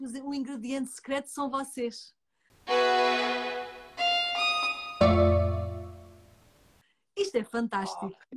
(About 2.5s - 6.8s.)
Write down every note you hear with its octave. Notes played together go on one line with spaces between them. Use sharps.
B3 F#4 G#4 B4 E5
F5
D#6
F2 A2 F4 D5 E5 C#6